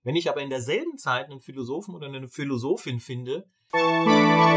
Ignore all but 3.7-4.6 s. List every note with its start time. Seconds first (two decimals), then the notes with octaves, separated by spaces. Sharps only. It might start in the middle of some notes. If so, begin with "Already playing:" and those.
3.73 E3 A5 C#6
4.06 A3 D4 B5 D6
4.38 E3 A5 C#6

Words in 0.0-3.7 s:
Wenn ich aber in derselben Zeit einen Philosophen oder eine Philosophin finde,